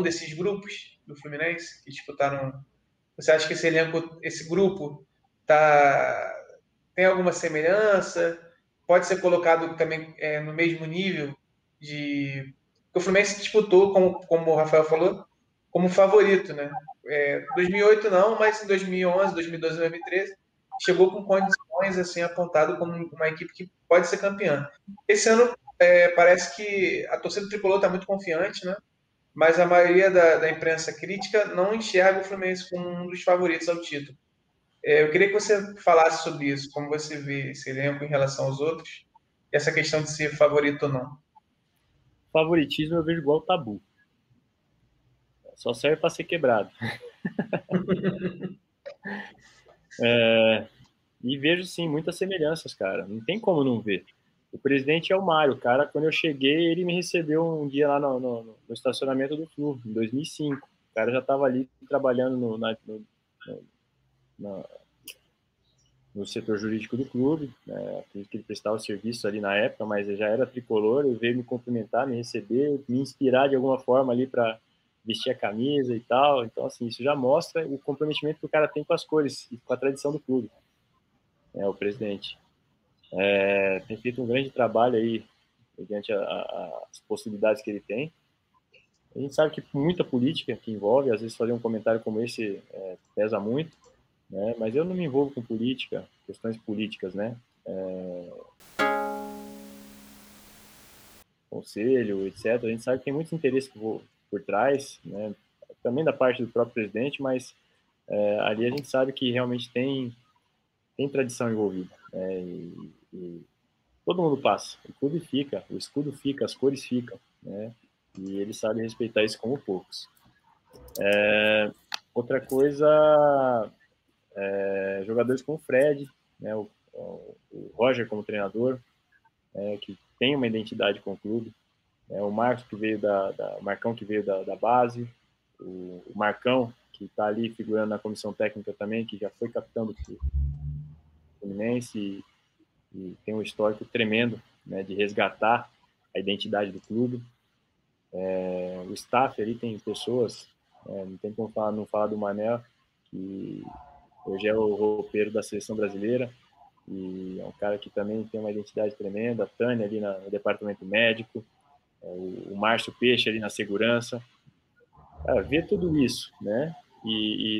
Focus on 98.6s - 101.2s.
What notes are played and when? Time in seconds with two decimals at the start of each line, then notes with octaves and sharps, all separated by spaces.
98.79 G#3 C#4 G#4 C#5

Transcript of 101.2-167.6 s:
conselho, etc. A gente sabe que tem muitos interesses por, por trás, né? Também da parte do próprio presidente, mas é, ali a gente sabe que realmente tem, tem tradição envolvida. Né? E, e todo mundo passa, o clube fica, o escudo fica, as cores ficam, né? E ele sabe respeitar isso como poucos. É, outra coisa, é, jogadores como o Fred, né, o, o Roger como treinador, é, que tem uma identidade com o clube, é, o Marcos que veio da, da Marcão que veio da, da base, o, o Marcão que está ali figurando na comissão técnica também, que já foi capitão do Fluminense e tem um histórico tremendo né, de resgatar a identidade do clube. É, o staff ali tem pessoas, é, não tem como falar, não falar do Manel, que hoje é o roupeiro da seleção brasileira, e é um cara que também tem uma identidade tremenda, a Tânia ali na, no departamento médico, é, o, o Márcio Peixe ali na segurança. Cara, ver tudo isso, né? E,